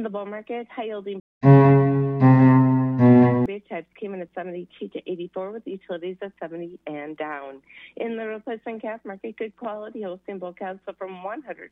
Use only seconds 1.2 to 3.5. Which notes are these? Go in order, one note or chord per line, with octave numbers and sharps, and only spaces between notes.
C#3
C3
B2